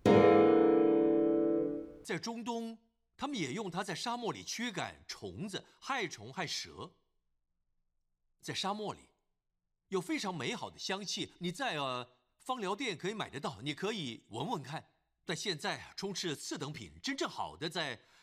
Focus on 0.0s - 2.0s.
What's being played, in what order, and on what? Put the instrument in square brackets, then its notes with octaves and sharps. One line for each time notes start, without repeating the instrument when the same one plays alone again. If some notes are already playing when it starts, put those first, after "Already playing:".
[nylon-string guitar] D3 E3 G#3 A#3 A#4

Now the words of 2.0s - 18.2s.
在中东，他们也用它在沙漠里驱赶虫子、害虫、害蛇。在沙漠里，有非常美好的香气，你在呃芳疗店可以买得到，你可以闻闻看。但现在充斥次等品，真正好的在